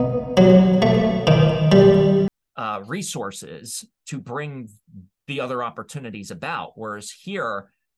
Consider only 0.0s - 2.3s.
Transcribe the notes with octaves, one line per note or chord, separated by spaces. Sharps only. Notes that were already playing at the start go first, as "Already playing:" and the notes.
Already playing: B3 D#4
F#3
A3
D#3
G3